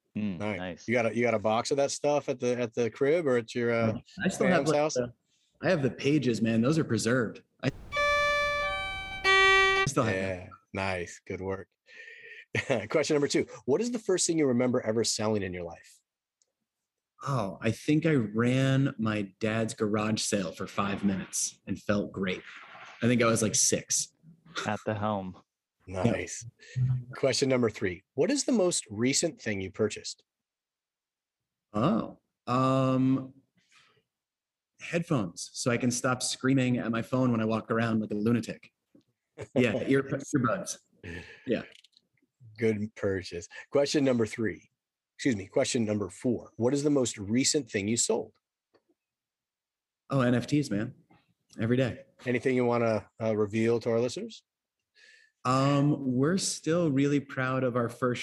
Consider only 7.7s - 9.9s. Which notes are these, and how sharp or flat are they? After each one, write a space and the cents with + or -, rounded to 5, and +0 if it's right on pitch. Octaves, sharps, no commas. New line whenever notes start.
D5 -15
G5 -30
G4 -25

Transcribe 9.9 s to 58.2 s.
still have them. Yeah, nice. Good work. Question number two. What is the first thing you remember ever selling in your life? Oh, I think I ran my dad's garage sale for five minutes and felt great. I think I was like six. At the helm. Nice. Question number three What is the most recent thing you purchased? Oh, um, headphones, so I can stop screaming at my phone when I walk around like a lunatic. Yeah, ear earbuds. Yeah. Good purchase. Question number three. Excuse me. Question number four. What is the most recent thing you sold? Oh, NFTs, man, every day. Anything you want to uh, reveal to our listeners? Um, we're still really proud of our first